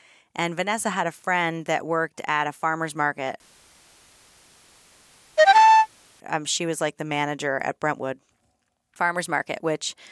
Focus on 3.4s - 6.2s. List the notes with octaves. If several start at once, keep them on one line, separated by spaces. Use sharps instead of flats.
D#5
G5
A5